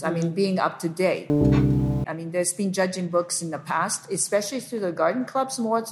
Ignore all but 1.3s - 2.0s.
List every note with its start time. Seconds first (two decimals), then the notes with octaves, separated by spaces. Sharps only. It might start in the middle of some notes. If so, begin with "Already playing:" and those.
Already playing: D3
1.40 C2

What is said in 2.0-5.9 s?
I mean, there's been judging books in the past, especially through the garden clubs, more